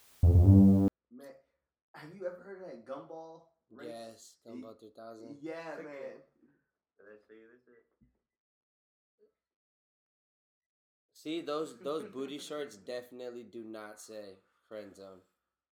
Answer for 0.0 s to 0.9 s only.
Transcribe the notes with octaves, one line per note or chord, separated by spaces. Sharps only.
F2
F2
G2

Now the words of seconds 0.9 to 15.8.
man have you ever heard of that gumball race? Yes, Gumball 3000. yeah Ticket. man Did I say this? It? See those those booty shorts definitely do not say friend zone.